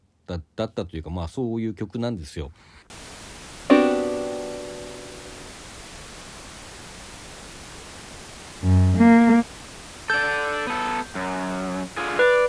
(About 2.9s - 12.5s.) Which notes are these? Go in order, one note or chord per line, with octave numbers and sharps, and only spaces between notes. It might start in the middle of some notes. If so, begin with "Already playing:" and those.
B3 C4 D4 F#4 G4
F#2
A#3
A4 D5 G6
B3 A4
F#2
D3 F4 G#4
B4 D5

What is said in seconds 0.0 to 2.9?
た、だったというか、まあそういう曲なんですよ。